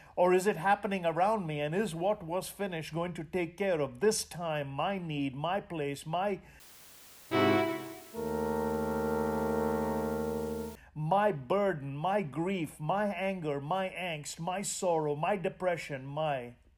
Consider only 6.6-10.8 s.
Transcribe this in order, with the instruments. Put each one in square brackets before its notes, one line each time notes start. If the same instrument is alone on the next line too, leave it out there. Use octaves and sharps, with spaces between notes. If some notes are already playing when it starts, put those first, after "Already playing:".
[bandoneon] G#2 C3 [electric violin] E4 F#4
[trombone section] D#2 A3 A#4